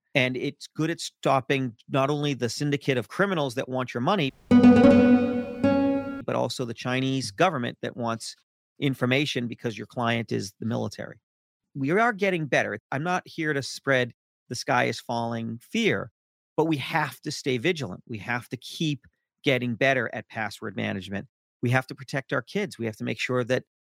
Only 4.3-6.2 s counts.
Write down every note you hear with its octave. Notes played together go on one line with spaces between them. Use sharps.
B3
B3
B3
C#4
B3
C#4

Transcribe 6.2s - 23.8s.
but also the Chinese government that wants information because your client is the military. We are getting better. I'm not here to spread the sky is falling fear, but we have to stay vigilant. We have to keep getting better at password management. We have to protect our kids. We have to make sure that